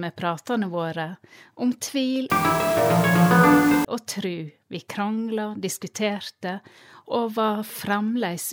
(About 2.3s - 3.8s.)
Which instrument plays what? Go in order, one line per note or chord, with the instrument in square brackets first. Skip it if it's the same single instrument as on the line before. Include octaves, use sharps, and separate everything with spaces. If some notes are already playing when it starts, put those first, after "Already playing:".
[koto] G4
E4
E5
A#2
F3
C#5
F3
B3
D4
C5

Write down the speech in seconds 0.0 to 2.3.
med pratene våre, om tvil